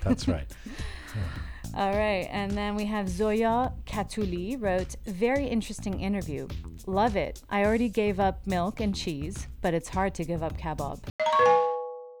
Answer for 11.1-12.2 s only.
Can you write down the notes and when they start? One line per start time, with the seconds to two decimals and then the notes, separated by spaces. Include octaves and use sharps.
11.20 D#5
11.26 A#5
11.33 C#6
11.39 B4
11.46 G#5